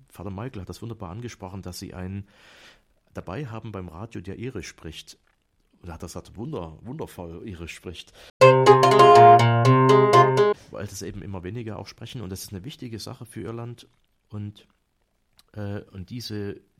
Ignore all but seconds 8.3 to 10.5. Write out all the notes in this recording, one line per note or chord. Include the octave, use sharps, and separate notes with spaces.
C3 C5
C3 G#4
F4
G#3
F4
A#2
A#2
C3
G#3
C3 F4
G#3